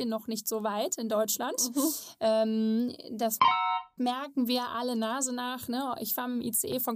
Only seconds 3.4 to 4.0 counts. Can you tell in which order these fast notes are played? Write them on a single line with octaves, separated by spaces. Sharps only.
C6 A#5 F#5 E6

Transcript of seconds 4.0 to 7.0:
merken wir alle Nase nach. Ne? Ich fahre im ICE von